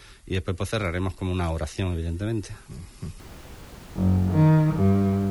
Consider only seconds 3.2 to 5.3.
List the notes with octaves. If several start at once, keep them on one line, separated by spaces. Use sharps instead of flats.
F#1
D#3
G2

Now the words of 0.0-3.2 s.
Y después pues cerraremos como una oración, evidentemente.